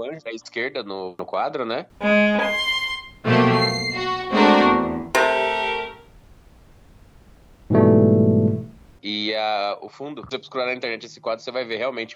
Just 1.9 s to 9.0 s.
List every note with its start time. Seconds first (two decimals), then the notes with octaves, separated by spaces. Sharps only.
2.02 G#3
2.42 C6
3.25 B2 F3 F#3 A3 A#3 G4
3.57 C7
3.96 F#4
4.31 G#3 A3 C4 D4 F#4 A#4
4.63 E2
5.15 C3 A3 G4 A#4
7.70 G#2 B2 E3 G3 A3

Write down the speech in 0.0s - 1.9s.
o anjo à esquerda no, no quadro, né?